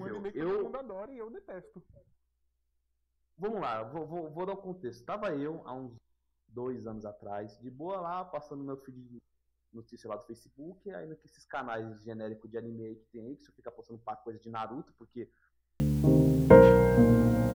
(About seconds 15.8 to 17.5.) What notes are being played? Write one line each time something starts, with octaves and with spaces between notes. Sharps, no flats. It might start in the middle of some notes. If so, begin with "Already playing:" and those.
Already playing: D2
C3 D#3
B1 A#4 C5
A#2